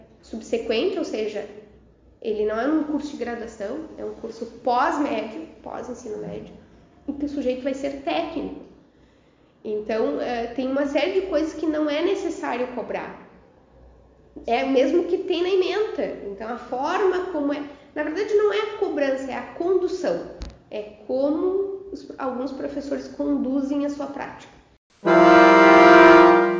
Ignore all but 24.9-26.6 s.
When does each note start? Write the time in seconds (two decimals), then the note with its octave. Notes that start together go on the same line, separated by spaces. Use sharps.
25.05 F3 G3 E4 F4 G4 A#4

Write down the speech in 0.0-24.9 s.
subsequente, ou seja, ele não é um curso de graduação, é um curso pós-médio, pós-ensino médio, em que o sujeito vai ser técnico. Então, é, tem uma série de coisas que não é necessário cobrar. É o mesmo que tem na ementa. Então, a forma como é. Na verdade, não é a cobrança, é a condução. É como os, alguns professores conduzem a sua prática.